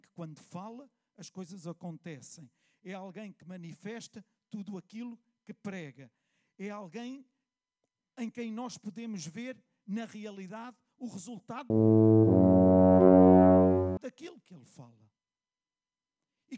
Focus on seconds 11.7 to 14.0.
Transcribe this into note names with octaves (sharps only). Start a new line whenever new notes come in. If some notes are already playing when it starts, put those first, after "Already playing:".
Already playing: A2
F#2
F#2